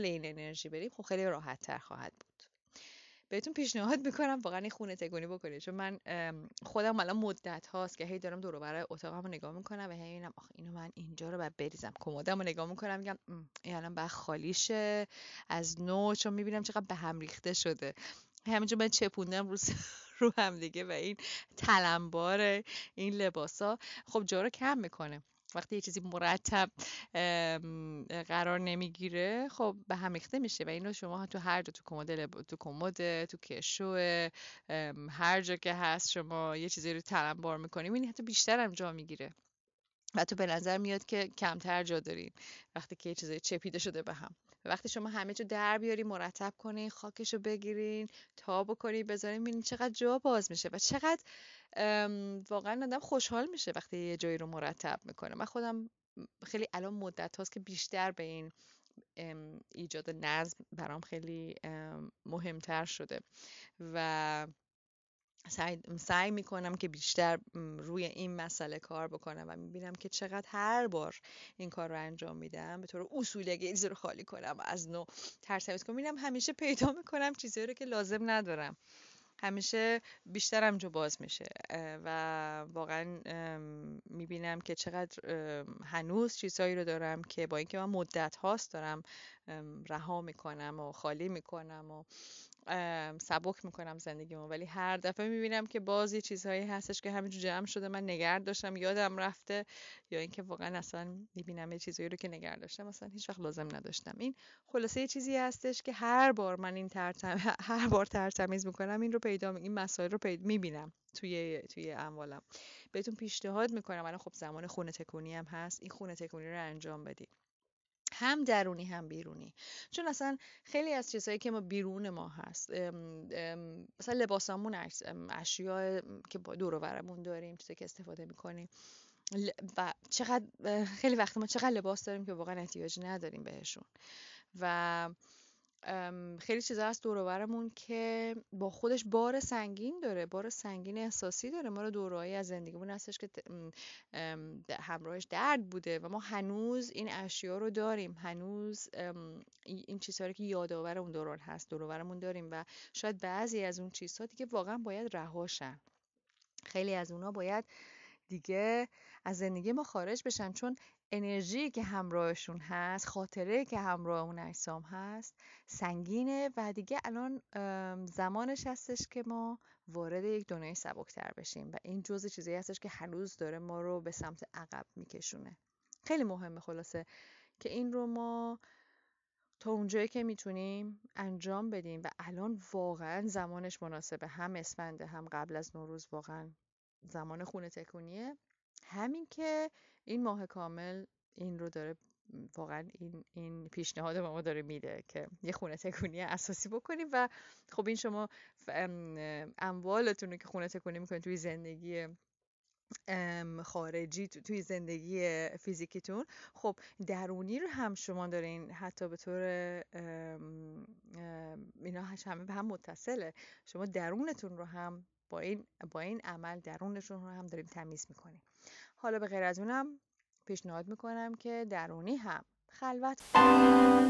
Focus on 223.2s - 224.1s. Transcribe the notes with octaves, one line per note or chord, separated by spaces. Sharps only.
G2 B3 C4 A5 C6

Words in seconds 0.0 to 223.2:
این انرژی بریم خب خیلی راحت تر خواهد بود. بهتون پیشنهاد می‌کنم واقعا این خونه تگونی بکنید. چون من خودم الان مدت هاست که هی دارم دور برای اتاقم رو نگاه می‌کنم و هی اینم آخه اینو من اینجا رو باید بریزم. کمدم رو نگاه می‌کنم میگم این الان باید خالیشه. از نو چون می‌بینم چقدر به هم ریخته شده. همینجا من چپوندم رو رو هم دیگه و این تلمبار این لباسا. خب جا رو کم می‌کنه. وقتی یه چیزی مرتب قرار نمی‌گیره خب به هم ریخته میشه و این رو شما تو هر جا تو کمد تو کمد تو کشو هر جا که هست شما یه چیزی رو تلمبار می‌کنیم این حتی بیشتر هم جا می‌گیره. و تو به نظر میاد که کمتر جا دارین وقتی که یه چیزای چپیده شده به هم. وقتی شما همه جا در بیاری مرتب کنین خاکشو بگیرین تا بکنین بذارین ببینین چقدر جا باز میشه و چقدر واقعا آدم خوشحال میشه وقتی یه جایی رو مرتب می‌کنه. من خودم خیلی الان مدت هاست که بیشتر به این ایجاد نظم برام خیلی مهمتر شده و سعی, سعی می‌کنم که بیشتر روی این مسئله کار بکنم و می‌بینم که چقدر هر بار این کار رو انجام میدم به طور اصولی اگه رو خالی کنم از نو ترتمیز کنم. می‌بینم همیشه پیدا می‌کنم چیزی رو که لازم ندارم. همیشه بیشترم جو باز میشه و واقعا می‌بینم که چقدر هنوز چیزهایی رو دارم که با اینکه من مدت هاست دارم رها می‌کنم و خالی می‌کنم و سبک می‌کنم زندگیمو ولی هر دفعه می‌بینم که باز چیزهایی هستش که همینجور جمع شده من نگرد داشتم یادم رفته یا اینکه واقعا اصلا می‌بینم یه چیزهایی رو که نگرد داشتم اصلا هیچ وقت لازم نداشتم. این خلاصه یه چیزی هستش که هر بار من این ترتم هر بار ترتمیز می‌کنم این رو پیدا این مسائل رو پیدا می‌بینم توی توی اموالم. بهتون پیشنهاد می‌کنم الان خب زمان خونه تکونی هم هست این خونه تکونی رو انجام بدید هم درونی هم بیرونی. چون اصلا خیلی از چیزهایی که ما بیرون ما هست مثلا لباسامون اشیاء که دور برمون داریم چیزی که استفاده می‌کنیم. و چقدر خیلی وقت ما چقدر لباس داریم که واقعا احتیاج نداریم بهشون. و خیلی چیزا هست دور که با خودش بار سنگین داره بار سنگین احساسی داره. ما رو دورایی از زندگیمون هستش که همراهش درد بوده و ما هنوز این اشیا رو داریم. هنوز این چیزهایی که یادآور اون دوران هست دورورمون داریم و شاید بعضی از اون چیزها دیگه واقعا باید رهاشن. خیلی از اونا باید دیگه از زندگی ما خارج بشن چون انرژی که همراهشون هست خاطره که همراه اون اجسام هست سنگینه و دیگه الان زمانش هستش که ما وارد یک دنیای سبکتر بشیم و این جزء چیزی هستش که هنوز داره ما رو به سمت عقب میکشونه. خیلی مهمه خلاصه که این رو ما تا اونجایی که می‌تونیم انجام بدیم و الان واقعا زمانش مناسبه هم اسفنده هم قبل از نوروز واقعا زمان خونه تکونیه. همین که این ماه کامل این رو داره واقعا این این پیشنهاد ما داره میده که یه خونه تکونی اساسی بکنیم و خب این شما اموالتون رو که خونه تکونی می‌کنید توی زندگی خارجی توی زندگی فیزیکیتون خب درونی رو هم شما دارین حتی به طور اینا همه به هم متصله. شما درونتون رو هم با این با این عمل درونشون رو هم داریم تمیز می‌کنیم. حالا به غیر از اونم پیشنهاد می‌کنم که درونی هم خلوت